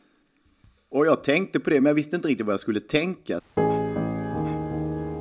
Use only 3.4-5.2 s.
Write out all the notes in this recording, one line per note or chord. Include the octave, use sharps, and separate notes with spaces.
A1 G#4
A1
D#2
D#2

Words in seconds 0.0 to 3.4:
Och jag tänkte på det, men jag visste inte riktigt vad jag skulle tänka.